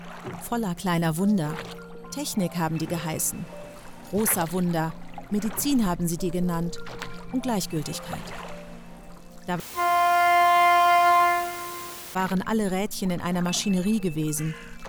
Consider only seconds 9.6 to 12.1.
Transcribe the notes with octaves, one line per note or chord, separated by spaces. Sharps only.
F4 C6